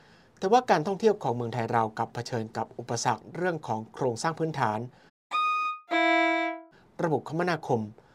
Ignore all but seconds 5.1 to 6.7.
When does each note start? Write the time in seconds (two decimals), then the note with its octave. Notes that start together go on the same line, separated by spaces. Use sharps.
5.31 D#6
5.89 E4 F5